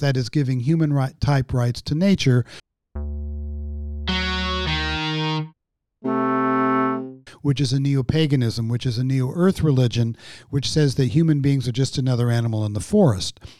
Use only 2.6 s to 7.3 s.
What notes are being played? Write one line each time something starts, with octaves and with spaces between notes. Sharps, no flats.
D2
F#3
D#3
C3 A3